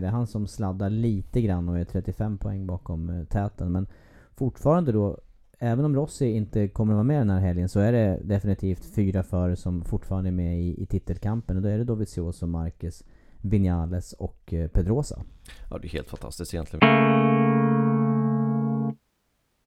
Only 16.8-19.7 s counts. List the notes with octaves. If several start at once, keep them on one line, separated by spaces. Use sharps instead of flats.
C#3 A3 A#3